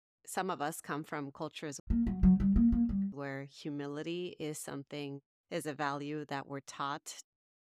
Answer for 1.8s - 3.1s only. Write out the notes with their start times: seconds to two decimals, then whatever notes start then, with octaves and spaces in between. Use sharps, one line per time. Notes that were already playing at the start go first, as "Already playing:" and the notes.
1.90 A#3
2.07 F#3
2.23 F#3
2.40 G3
2.56 A#3
2.72 A#3
2.89 G3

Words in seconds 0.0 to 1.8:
Some of us come from cultures